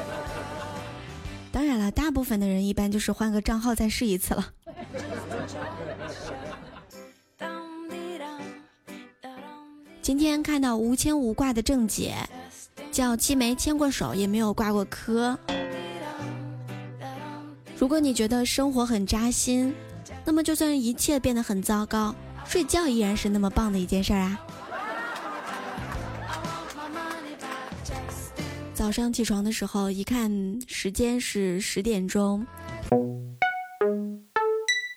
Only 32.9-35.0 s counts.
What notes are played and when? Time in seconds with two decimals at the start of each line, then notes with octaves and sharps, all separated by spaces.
32.92 B2
33.42 F#5
33.81 G#3
34.36 A4
34.68 B6